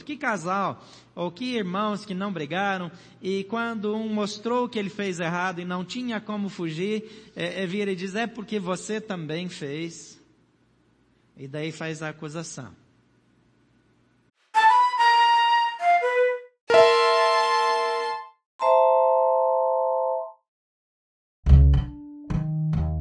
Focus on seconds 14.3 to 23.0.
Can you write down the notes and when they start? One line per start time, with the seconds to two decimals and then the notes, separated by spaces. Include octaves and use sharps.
14.55 A5
14.69 B5
14.97 A#5
15.80 F5
16.01 B4
16.70 A#4 E5 A5 C6
18.59 C5 E5 A5 A#5 C6
21.46 C#2 C#3
21.73 D4
22.30 D#3
22.73 D#2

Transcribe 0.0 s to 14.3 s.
Que casal ou que irmãos que não brigaram e quando um mostrou que ele fez errado e não tinha como fugir, é, é vira e diz, é porque você também fez. E daí faz a acusação.